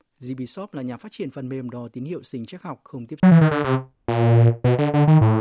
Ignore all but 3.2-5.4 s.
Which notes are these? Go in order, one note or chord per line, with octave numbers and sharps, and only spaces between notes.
F#3
E3
D#3
D3
C3
A#2
B2
D3
D3
D#3
A2